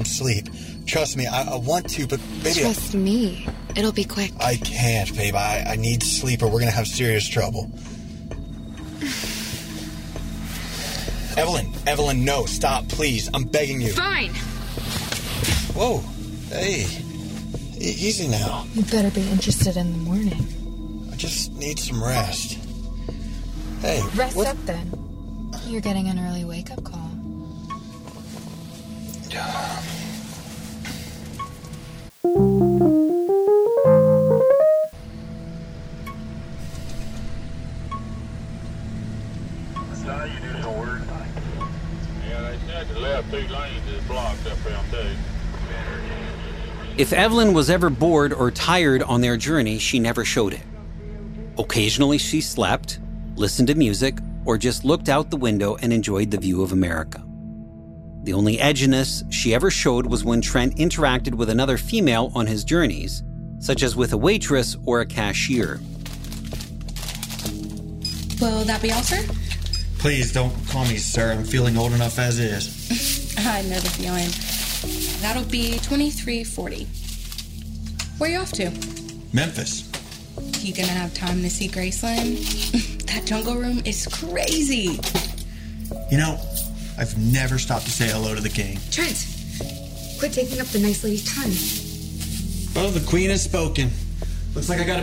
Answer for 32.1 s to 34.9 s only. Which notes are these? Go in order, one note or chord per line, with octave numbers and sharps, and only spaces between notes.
F4
C2 C3 G3 G4
F4
F4
D#4
F4
G4
G#4
A#4
C#5
G2 D#3 G#3 C5
A#4
C5
C#5
D#5